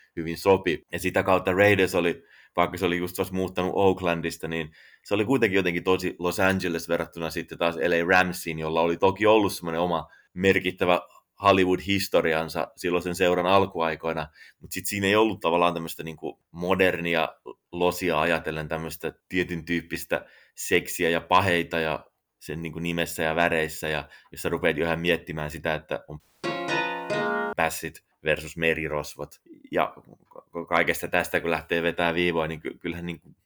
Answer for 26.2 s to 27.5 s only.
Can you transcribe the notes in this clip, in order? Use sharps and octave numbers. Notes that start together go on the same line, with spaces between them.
F3 C#4 C#5
B4 D#5 A5 A#5
G#3 A#3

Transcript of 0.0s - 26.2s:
hyvin sopi. Ja sitä kautta Raiders oli, vaikka se oli just tuossa muuttanut Oaklandista, niin se oli kuitenkin jotenkin tosi Los Angeles verrattuna sitten taas LA Ramsiin, jolla oli toki ollut semmoinen oma merkittävä Hollywood-historiansa silloin sen seuran alkuaikoina, mutta sitten siinä ei ollut tavallaan tämmöistä niinku modernia losia ajatellen tämmöistä tietyn tyyppistä seksiä ja paheita ja sen niinku nimessä ja väreissä, ja jos sä rupeat jo ihan miettimään sitä, että on